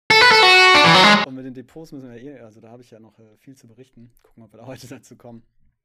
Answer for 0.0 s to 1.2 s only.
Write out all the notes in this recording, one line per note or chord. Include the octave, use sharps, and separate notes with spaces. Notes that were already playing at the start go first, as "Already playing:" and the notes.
A4
B4
A4
F#4
D4
E3
F#3
G#3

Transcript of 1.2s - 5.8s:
Und mit den Depots müssen wir ja eh, also da habe ich ja noch äh, viel zu berichten. Gucken, ob wir da heute dazu kommen.